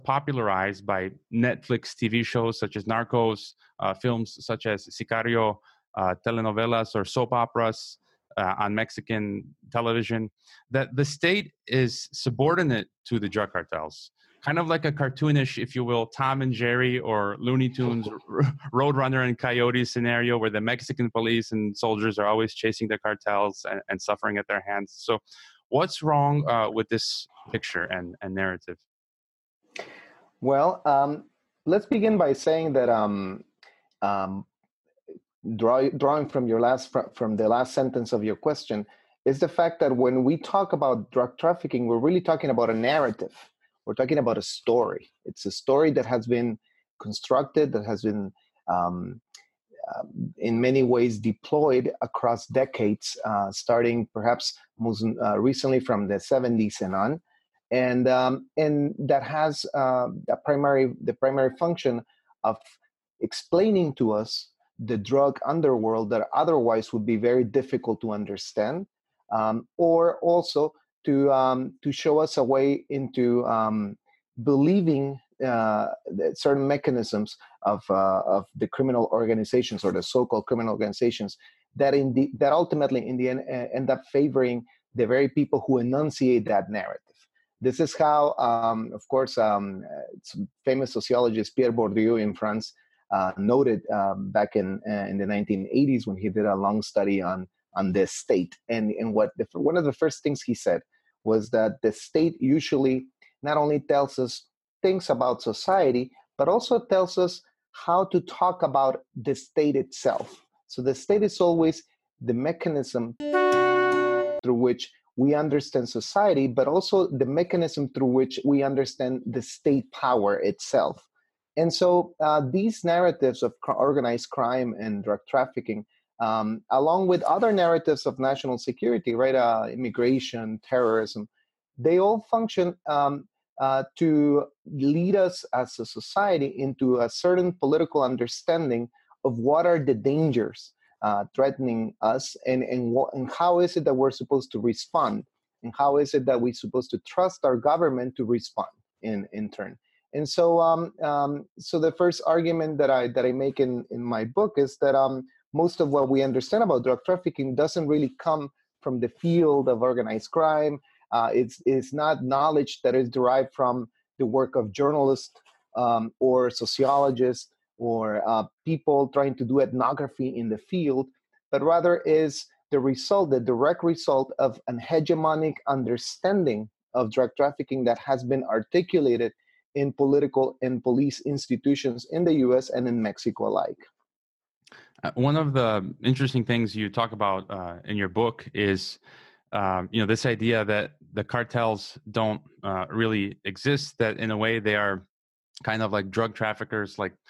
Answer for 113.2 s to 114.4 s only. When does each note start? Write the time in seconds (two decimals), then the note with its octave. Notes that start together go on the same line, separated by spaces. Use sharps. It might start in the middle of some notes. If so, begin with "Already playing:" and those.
Already playing: D4
113.33 F#4
113.52 C3
113.92 D4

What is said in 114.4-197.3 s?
through which we understand society, but also the mechanism through which we understand the state power itself. And so uh, these narratives of organized crime and drug trafficking, um, along with other narratives of national security, right, uh, immigration, terrorism, they all function um, uh, to lead us as a society into a certain political understanding of what are the dangers uh, threatening us and, and, and how is it that we're supposed to respond? And how is it that we're supposed to trust our government to respond in, in turn? And so um, um, so the first argument that i that i make in, in my book is that um, most of what we understand about drug trafficking doesn't really come from the field of organized crime. Uh, it's, it's not knowledge that is derived from the work of journalists um, or sociologists or uh, people trying to do ethnography in the field, but rather is the result, the direct result of an hegemonic understanding of drug trafficking that has been articulated in political and police institutions in the US and in Mexico alike. Uh, one of the interesting things you talk about uh, in your book is um, you know this idea that the cartels don't uh, really exist that in a way they are kind of like drug traffickers, like